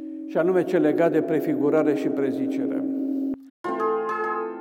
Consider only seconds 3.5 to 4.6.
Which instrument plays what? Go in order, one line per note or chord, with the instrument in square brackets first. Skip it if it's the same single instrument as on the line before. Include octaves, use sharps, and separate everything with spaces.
[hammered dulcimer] E3 A3 C4 F4
G#4
G#4
A4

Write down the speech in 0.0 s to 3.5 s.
și anume ce legat de prefigurare și prezicere.